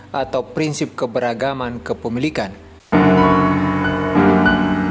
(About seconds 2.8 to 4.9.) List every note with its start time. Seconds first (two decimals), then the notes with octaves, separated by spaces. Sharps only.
2.92 F#1 F#2 D3
3.17 B5
3.23 C#6
3.84 F#6
4.15 F#2 D3 G3 A#3
4.46 F#6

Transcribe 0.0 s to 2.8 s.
atau prinsip keberagaman kepemilikan.